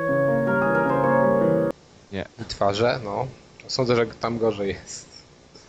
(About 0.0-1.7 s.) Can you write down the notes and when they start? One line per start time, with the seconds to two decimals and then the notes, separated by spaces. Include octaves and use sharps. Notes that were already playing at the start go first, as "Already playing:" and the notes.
Already playing: E3 C#5
0.08 C#3
0.28 A#3
0.46 G3 A#4
0.61 E3 G#4
0.75 A#4
0.85 C#3 C5
1.03 A#3 C#5
1.23 G3
1.41 E3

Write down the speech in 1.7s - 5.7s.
Nie. I twarze? No. Sądzę, że tam gorzej jest.